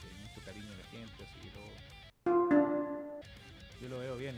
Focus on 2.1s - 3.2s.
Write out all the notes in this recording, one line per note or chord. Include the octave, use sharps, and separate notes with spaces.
F4
D4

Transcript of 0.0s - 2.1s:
mucho cariño de la gente, así que